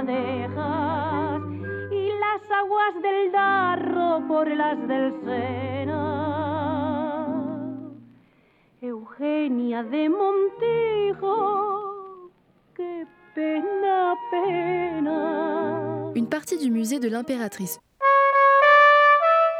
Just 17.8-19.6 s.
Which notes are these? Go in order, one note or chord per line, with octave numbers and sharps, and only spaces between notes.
C#5
C#5
D5
E5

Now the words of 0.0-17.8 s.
dejas las aguas del Darro por las del Sena. Eugenia de Montijo, qué pena, pena. Une partie du musée de l'impératrice